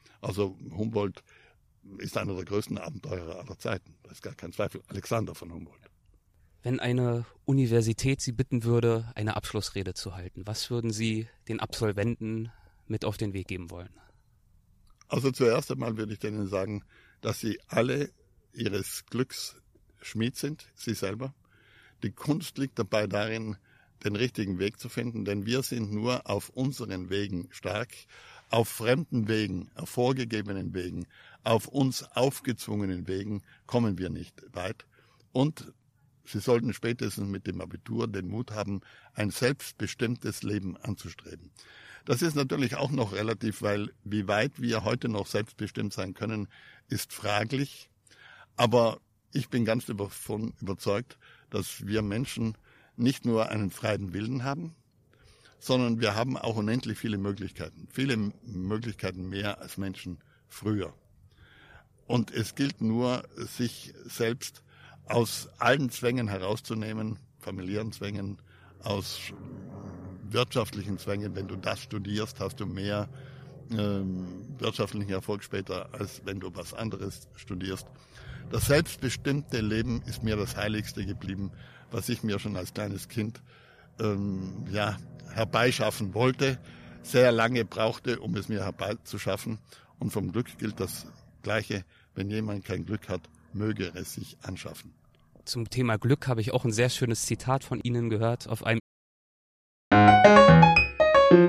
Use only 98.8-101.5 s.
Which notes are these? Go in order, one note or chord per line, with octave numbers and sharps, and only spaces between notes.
G#2
F#5
G#3
C#5
E2
G#5
D#7
D#5
C#5
F3